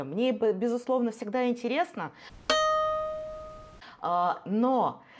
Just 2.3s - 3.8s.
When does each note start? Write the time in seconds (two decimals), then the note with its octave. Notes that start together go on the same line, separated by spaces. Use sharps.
2.50 D#5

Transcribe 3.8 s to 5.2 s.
но